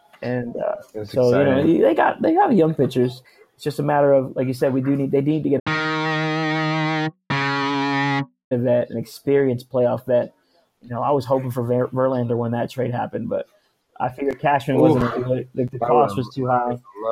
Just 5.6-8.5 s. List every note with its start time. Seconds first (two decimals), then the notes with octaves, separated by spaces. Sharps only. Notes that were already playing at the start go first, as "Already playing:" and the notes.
5.67 D#3
7.31 C#3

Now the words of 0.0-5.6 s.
and uh, so you know they got they got young pitchers. It's just a matter of like you said, we do need they need to get